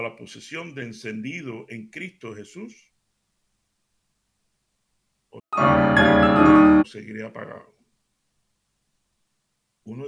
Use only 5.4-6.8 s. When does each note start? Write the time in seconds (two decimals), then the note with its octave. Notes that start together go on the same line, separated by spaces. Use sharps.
5.53 D#6
5.57 E1 D#2 C#3 G3 C#6
5.97 E1 D#2 C#3 G3 G#6
6.23 E6
6.36 D#2 D#3 G3 D#6
6.45 C#6
6.55 D#6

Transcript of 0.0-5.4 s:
la posesión de encendido en Cristo Jesús o